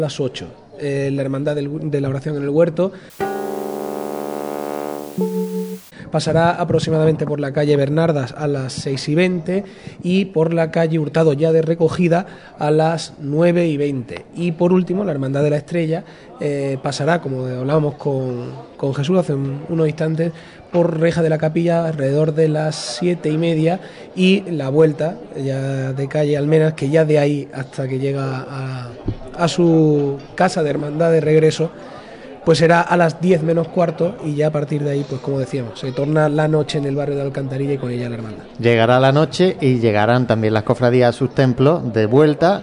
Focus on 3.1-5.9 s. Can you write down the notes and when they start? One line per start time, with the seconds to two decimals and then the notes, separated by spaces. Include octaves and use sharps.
3.20 D2 G#3 G4
5.18 F#3 A4